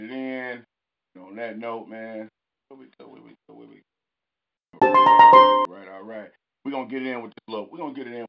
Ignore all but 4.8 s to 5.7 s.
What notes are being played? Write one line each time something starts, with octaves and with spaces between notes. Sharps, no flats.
D4 G4 C5 A5
C6
A#5
A#5
D4 G4 C5 C6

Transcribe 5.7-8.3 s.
right, all right. We're gonna get it in with this little we're gonna get it in